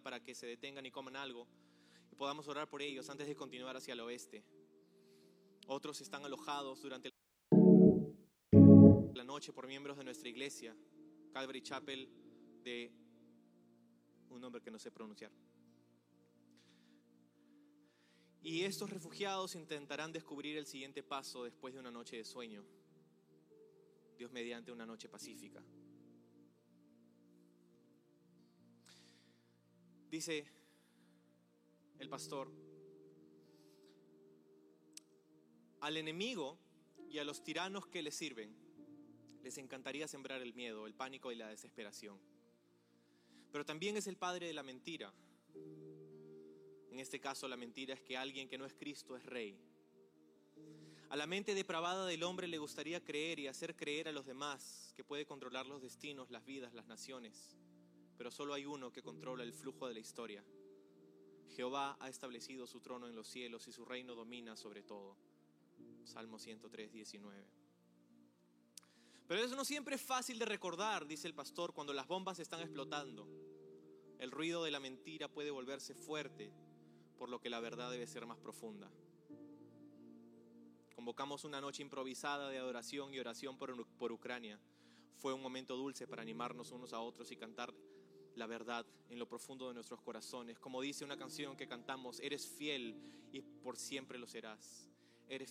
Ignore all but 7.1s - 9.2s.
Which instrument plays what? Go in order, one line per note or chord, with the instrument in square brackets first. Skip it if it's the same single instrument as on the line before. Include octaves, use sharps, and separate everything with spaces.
[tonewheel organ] D#3 F#3 A3
G#2 E3 G#3 C#4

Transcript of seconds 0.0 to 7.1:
para que se detengan y coman algo y podamos orar por ellos antes de continuar hacia el oeste. Otros están alojados durante